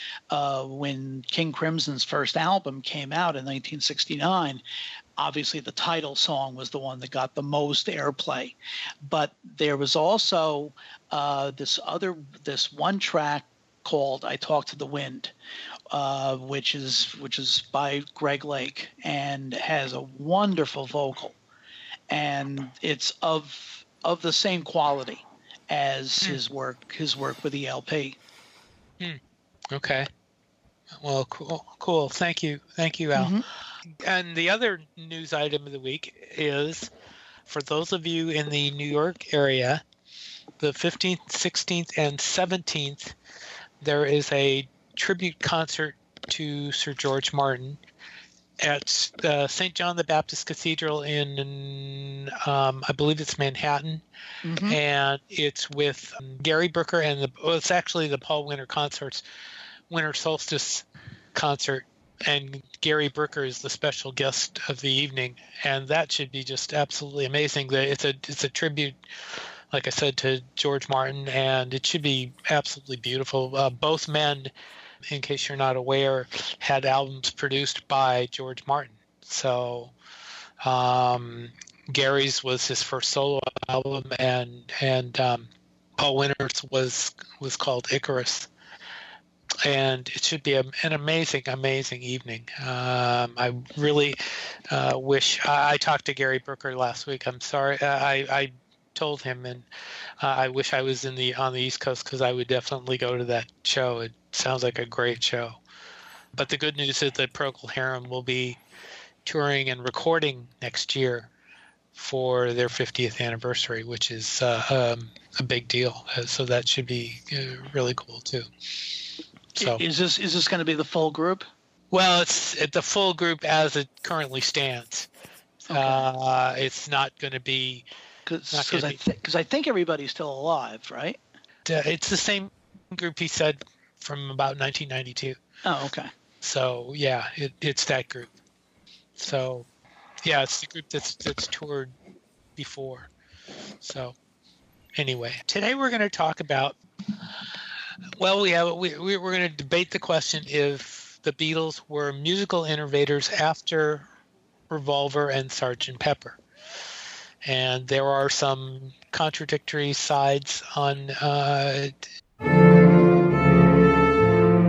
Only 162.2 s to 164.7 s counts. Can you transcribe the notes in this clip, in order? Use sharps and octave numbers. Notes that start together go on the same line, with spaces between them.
E2 D3 F3 A4
F4
D2 C#3 F3 A4
A4
A2 F3